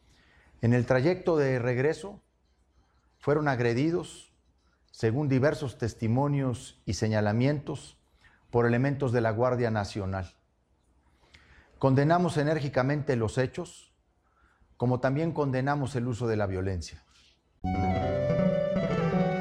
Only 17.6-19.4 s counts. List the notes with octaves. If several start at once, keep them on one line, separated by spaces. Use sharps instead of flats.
F#2 F#5
G2
F#2
B2 E5
C3 D5
E3
F#3
F#3 E5
E3
D3 A4
E3 G4
F#3 F#4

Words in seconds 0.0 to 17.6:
En el trayecto de regreso fueron agredidos, según diversos testimonios y señalamientos, por elementos de la Guardia Nacional. Condenamos enérgicamente los hechos, como también condenamos el uso de la violencia.